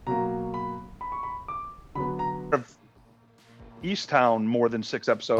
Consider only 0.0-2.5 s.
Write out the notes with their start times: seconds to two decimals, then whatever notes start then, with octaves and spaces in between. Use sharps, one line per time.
0.07 B2 F#3 A#3 A#5
0.54 B5
1.01 B5
1.12 C#6
1.23 B5
1.48 D6
1.95 D3 F#3 B3 B5
2.19 A#5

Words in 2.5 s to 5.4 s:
of Easttown more than six episodes.